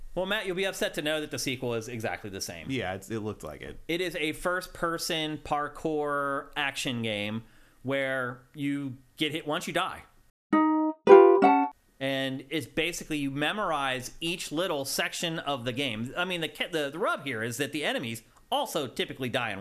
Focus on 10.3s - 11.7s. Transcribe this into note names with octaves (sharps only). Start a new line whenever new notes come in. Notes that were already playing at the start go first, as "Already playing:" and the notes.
D#4
F4 G4 B4
C#4 F#5 A5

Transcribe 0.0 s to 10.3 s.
Well, Matt, you'll be upset to know that the sequel is exactly the same. Yeah, it's, it looked like it. It is a first person parkour action game where you get hit once you die.